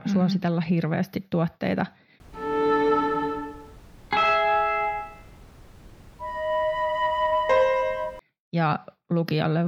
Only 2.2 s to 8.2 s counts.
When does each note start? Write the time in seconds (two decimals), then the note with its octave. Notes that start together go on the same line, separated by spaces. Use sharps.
2.38 D4 A4
4.13 G#4 E5
6.21 D#5 B5
7.49 C5